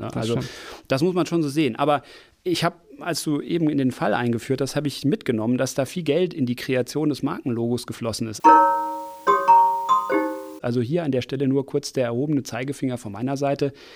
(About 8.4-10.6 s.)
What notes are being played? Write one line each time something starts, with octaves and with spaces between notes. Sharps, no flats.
D#4 A#4 C#5 A#5 C#6
G4 C#5 C6 D#6
A#5 C#6
C6 D#6
D#4 G4 C5